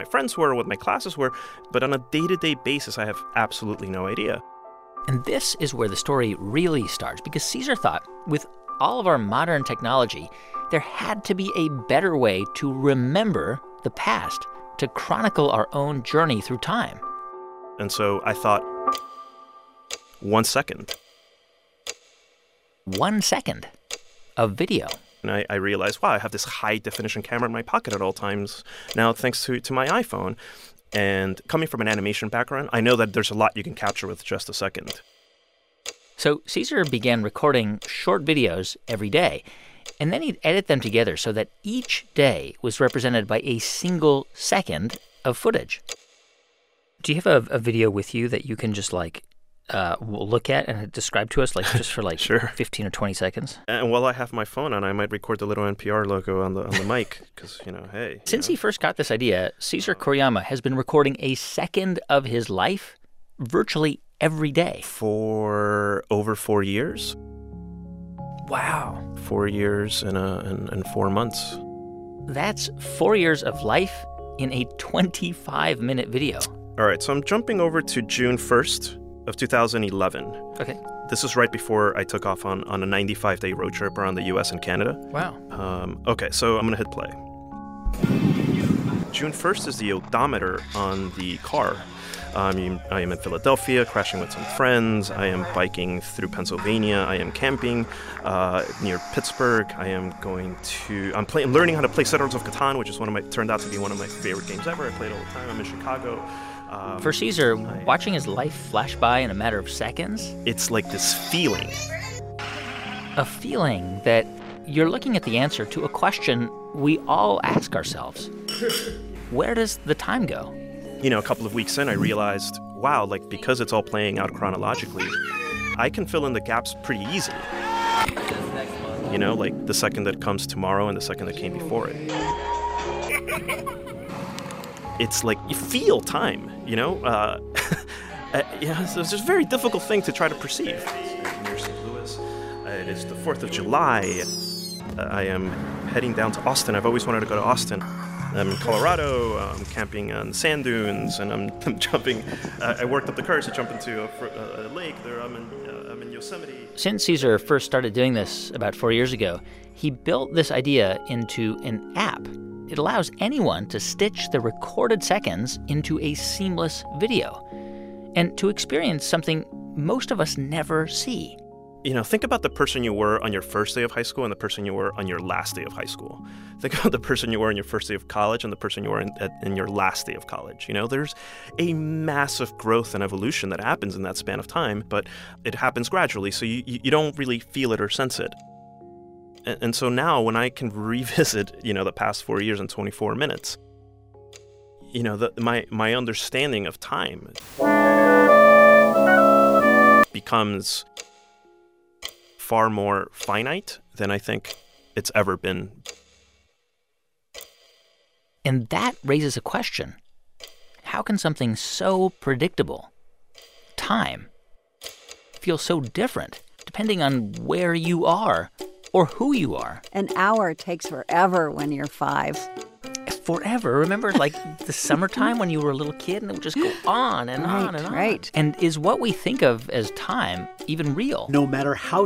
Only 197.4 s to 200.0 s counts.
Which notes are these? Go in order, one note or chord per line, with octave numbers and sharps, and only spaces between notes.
C#3 E3 G#3 D4
C#5
C#5
B4
C#3 E3 A3 D5
C#2 C#3 G#3 C#4 E5
F#5
E5
E5
E2 B2 A3 C#4 D5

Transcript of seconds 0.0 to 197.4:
friends were, what my classes were, but on a day to day basis, I have absolutely no idea. And this is where the story really starts because Caesar thought, with all of our modern technology, there had to be a better way to remember the past, to chronicle our own journey through time. And so I thought, one second. One second of video. And I, I realized, wow, I have this high definition camera in my pocket at all times now, thanks to, to my iPhone. And coming from an animation background, I know that there's a lot you can capture with just a second. So Caesar began recording short videos every day, and then he'd edit them together so that each day was represented by a single second of footage. Do you have a, a video with you that you can just like uh, look at and describe to us, like just for like Sure. 15 or 20 seconds? And while I have my phone on, I might record the little NPR logo on the on the mic because you know, hey. Since know. he first got this idea, Caesar Kuriyama has been recording a second of his life virtually every day. for over four years, Wow. four years and uh, and, and four months. That's four years of life in a 25 minute video. All right, so I'm jumping over to June 1st of 2011. Okay. This is right before I took off on, on a 95 day road trip around the US and Canada. Wow. Um, okay, so I'm gonna hit play. June 1st is the odometer on the car. Um, I am in Philadelphia, crashing with some friends. I am biking through Pennsylvania. I am camping uh, near Pittsburgh. I am going to. I'm playing, learning how to play Settlers of Catan, which is one of my turned out to be one of my favorite games ever. I played all the time. I'm in Chicago. Um, For Caesar, watching his life flash by in a matter of seconds, it's like this feeling. a feeling that you're looking at the answer to a question we all ask ourselves Where does the time go? you know, a couple of weeks in, I realized, wow, like because it's all playing out chronologically, I can fill in the gaps pretty easy. You know, like the second that comes tomorrow and the second that came before it. It's like you feel time, you know? Uh, uh, yeah, it's, it's just a very difficult thing to try to perceive. Near St. Louis, uh, it is the 4th of July. Uh, I am heading down to Austin. I've always wanted to go to Austin. I'm in Colorado. I'm camping on sand dunes, and I'm, I'm jumping. Uh, I worked up the courage to jump into a, a, a lake. There, I'm in. Uh, I'm in Yosemite. Since Caesar first started doing this about four years ago, he built this idea into an app. It allows anyone to stitch the recorded seconds into a seamless video and to experience something most of us never see. You know, think about the person you were on your first day of high school and the person you were on your last day of high school. Think about the person you were on your first day of college and the person you were in, in your last day of college. You know, there's a massive growth and evolution that happens in that span of time, but it happens gradually, so you, you don't really feel it or sense it. And, and so now, when I can revisit, you know, the past four years in 24 minutes, you know, the, my my understanding of time